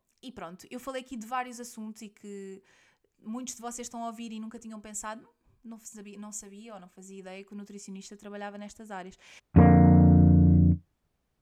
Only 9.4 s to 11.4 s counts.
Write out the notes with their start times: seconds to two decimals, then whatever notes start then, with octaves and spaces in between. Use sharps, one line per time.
9.56 F2 D3 A#3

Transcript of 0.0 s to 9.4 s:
e pronto, eu falei aqui de vários assuntos e que muitos de vocês estão a ouvir e nunca tinham pensado, não sabia, não sabia ou não fazia ideia que o nutricionista trabalhava nestas áreas.